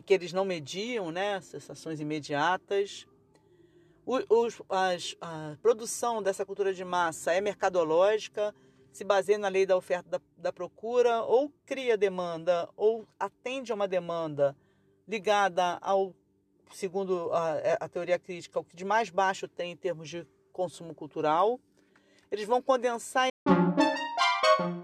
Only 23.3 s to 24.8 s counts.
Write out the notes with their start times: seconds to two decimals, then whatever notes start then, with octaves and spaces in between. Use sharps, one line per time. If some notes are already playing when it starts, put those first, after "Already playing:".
23.46 F3 F#3 C#4 D4
23.77 C#4 D#4 A5
23.95 A#5
24.17 F5 G5 B5 C6 D6
24.43 C5 D#5 F#5 C#6
24.59 F3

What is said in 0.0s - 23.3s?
que eles não mediam, né, sensações imediatas. O, os, as, a produção dessa cultura de massa é mercadológica, se baseia na lei da oferta da, da procura, ou cria demanda, ou atende a uma demanda ligada ao, segundo a, a teoria crítica, o que de mais baixo tem em termos de consumo cultural. Eles vão condensar